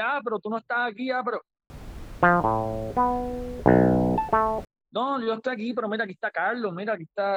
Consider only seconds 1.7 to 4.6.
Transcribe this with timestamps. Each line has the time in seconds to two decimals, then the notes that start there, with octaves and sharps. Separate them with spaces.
2.23 F3
2.44 A2
2.97 B3
3.66 B1
4.18 A5
4.33 A3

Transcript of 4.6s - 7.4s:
no, yo estoy aquí, pero mira, aquí está Carlos, mira, aquí está.